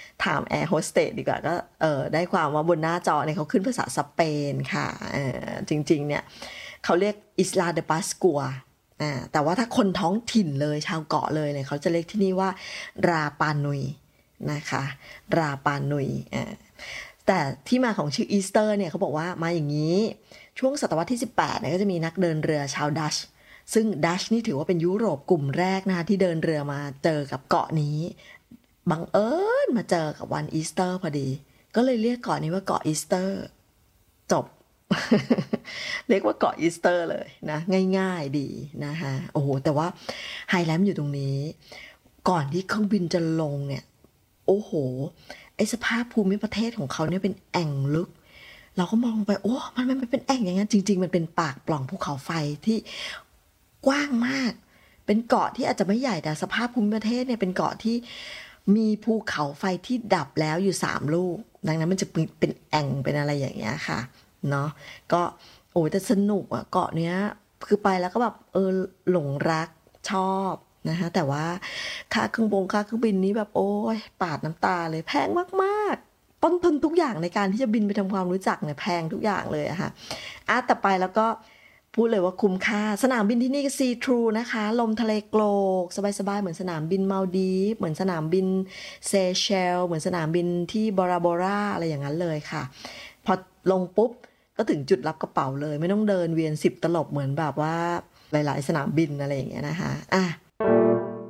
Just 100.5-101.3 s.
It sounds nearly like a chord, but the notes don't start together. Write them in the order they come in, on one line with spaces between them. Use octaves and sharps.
A3 G3 A#2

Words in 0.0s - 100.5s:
ถามแอร์โฮสเตสดีกว่าก็เออได้ความว่าบนหน้าจอเนี่ยเขาขึ้นภาษาสเปนค่ะเออจริง ๆ เนี่ย เขาเรียก Isla de Pascua อ่าแต่ว่าถ้าคนท้องถิ่นเลยชาวเกาะเลยเนี่ยเขาจะเรียกที่นี่ว่าราปานุยนะคะราปานุยอ่าแต่ที่มาของชื่ออีสเตอร์เนี่ยเขาบอกว่ามาอย่างนี้ ช่วงศตวรรษที่ 18เนี่ยก็จะมีนักเดินเรือชาวดัตช์ ซึ่งดัตช์นี่ถือว่าเป็นยุโรปกลุ่มแรกนะคะที่เดินเรือมาเจอกับเกาะนี้บังเอิญมาเจอกับวันอีสเตอร์พอดีก็เลยเรียกเกาะนี้ว่าเกาะอีสเตอร์จบเรียกว่าเกาะอีสเตอร์เลยนะง่ายๆดีนะคะโอ้โห แต่ว่าไฮไลท์อยู่ตรงนี้ก่อนที่เครื่องบินจะลงเนี่ยโอ้โหไอ้สภาพภูมิประเทศของเขาเนี่ยเป็นแอ่งลึกเราก็มองไป โอ้ มันมันเป็นแอ่งอย่างนั้นจริง ๆ มันเป็นปากปล่องภูเขาไฟที่กว้างมากเป็นเกาะที่อาจจะไม่ใหญ่แต่สภาพภูมิประเทศเนี่ยเป็นเกาะที่มีภูเขาไฟที่ดับแล้วอยู่สามลูกดังนั้นมันจะเป็นแอ่งเป็นอะไรอย่างเงี้ยค่ะเนาะก็โอ้แต่สนุกอะเกาะเนี้ยคือไปแล้วก็แบบเออหลงรักชอบนะคะแต่ว่าค่าเครื่องบงค่าเครื่องบินนี้แบบโอ้ยปาดน้ำตาเลยแพงมากๆ ต้นทุนทุกอย่างในการที่จะบินไปทำความรู้จักเนี่ยแพงทุกอย่างเลยอะค่ะอะแต่ไปแล้วก็พูดเลยว่าคุ้มค่า สนามบินที่นี่ก็ซีทรูนะคะ ลมทะเลโกลกสบายๆ เหมือนสนามบินมาลดีฟเหมือนสนามบินเซเชล เหมือนสนามบินที่บราบราอะไรอย่างนั้นเลยค่ะพอลงปุ๊บก็ถึงจุดรับกระเป๋าเลย ไม่ต้องเดินเวียนสิบตลบเหมือนแบบว่าหลาย ๆ สนามบินอะไรอย่างเงี้ยนะคะอะ